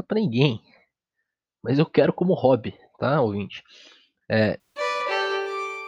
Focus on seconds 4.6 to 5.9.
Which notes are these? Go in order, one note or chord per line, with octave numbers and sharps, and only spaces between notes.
B4 D5
G4 A4
D6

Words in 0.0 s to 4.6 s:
para ninguém, mas eu quero como hobby, tá, ouvinte? É,